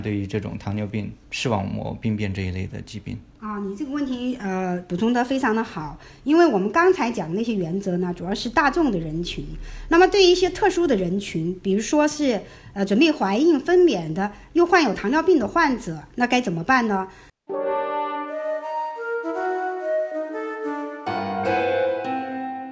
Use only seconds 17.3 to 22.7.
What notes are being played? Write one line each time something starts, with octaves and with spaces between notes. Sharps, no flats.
D4 G4 A#4 C#5
D#5
A#5
A#4
E4
F#4
D#5
D#4
A4
D4
G2 A#3 F4 F#5
E4 B4 C5 F5 F#5 G#5
C4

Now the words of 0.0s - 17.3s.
对于这种糖尿病视网膜病变这一类的疾病啊，你这个问题呃补充的非常的好，因为我们刚才讲的那些原则呢，主要是大众的人群。那么对于一些特殊的人群，比如说是呃准备怀孕分娩的，又患有糖尿病的患者，那该怎么办呢？